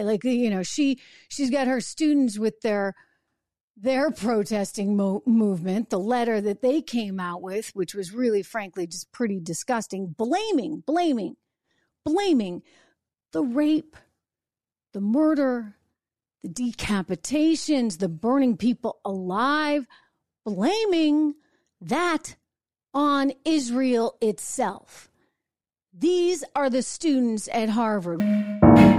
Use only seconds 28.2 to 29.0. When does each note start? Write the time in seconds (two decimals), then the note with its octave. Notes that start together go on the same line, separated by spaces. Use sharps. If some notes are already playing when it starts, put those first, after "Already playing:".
Already playing: G#3
28.62 A#1 G#2 E3
28.77 G3